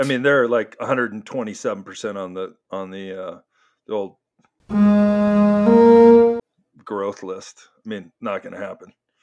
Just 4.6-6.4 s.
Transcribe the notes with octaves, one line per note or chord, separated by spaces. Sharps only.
G#3
A#3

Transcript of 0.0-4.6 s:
I mean, they're like 127 percent on the on the uh, the old